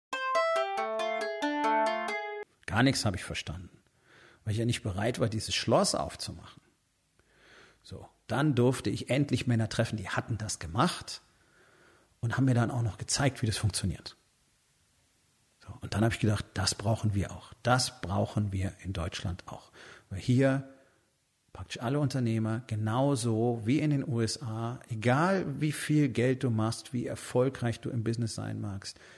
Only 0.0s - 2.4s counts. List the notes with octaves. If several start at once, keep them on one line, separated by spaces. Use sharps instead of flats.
C5
E5
G4
A3
F4
G#4
D4
A3
F4
G#4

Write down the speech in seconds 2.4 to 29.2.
Gar nichts habe ich verstanden, weil ich ja nicht bereit war, dieses Schloss aufzumachen. So, dann durfte ich endlich Männer treffen, die hatten das gemacht und haben mir dann auch noch gezeigt, wie das funktioniert. So, und dann habe ich gedacht, das brauchen wir auch. Das brauchen wir in Deutschland auch. Weil hier praktisch alle Unternehmer genauso wie in den USA, egal wie viel Geld du machst, wie erfolgreich du im Business sein magst,